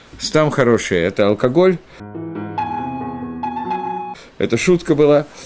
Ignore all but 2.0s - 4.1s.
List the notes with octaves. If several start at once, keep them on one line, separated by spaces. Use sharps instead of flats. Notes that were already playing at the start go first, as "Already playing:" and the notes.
Already playing: G#2
E3
G#2
E2 G#5
C3
E2
E2
B2 G#5
A5
F#3
G#5
F#3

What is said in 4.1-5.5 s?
это шутка была,